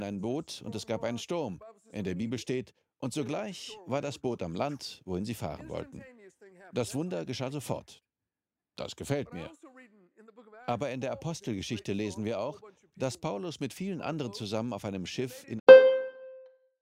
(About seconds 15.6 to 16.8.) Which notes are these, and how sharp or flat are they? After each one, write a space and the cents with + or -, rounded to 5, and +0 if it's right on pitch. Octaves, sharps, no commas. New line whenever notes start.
C5 -5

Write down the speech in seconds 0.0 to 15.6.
ein Boot und es gab einen Sturm. In der Bibel steht, und sogleich war das Boot am Land, wohin sie fahren wollten. Das Wunder geschah sofort. Das gefällt mir. Aber in der Apostelgeschichte lesen wir auch, dass Paulus mit vielen anderen zusammen auf einem Schiff in